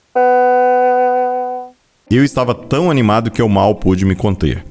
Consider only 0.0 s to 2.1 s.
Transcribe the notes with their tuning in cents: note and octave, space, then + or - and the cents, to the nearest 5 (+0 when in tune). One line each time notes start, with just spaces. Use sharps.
B3 +20